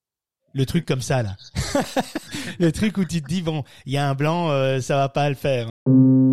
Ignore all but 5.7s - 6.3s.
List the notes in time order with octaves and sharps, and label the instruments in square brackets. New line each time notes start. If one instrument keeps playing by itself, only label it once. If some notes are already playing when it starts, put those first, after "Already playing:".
[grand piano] C3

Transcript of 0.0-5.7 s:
le truc comme ça là. le truc où tu te dis bon, il y a un blanc, ça va pas le faire.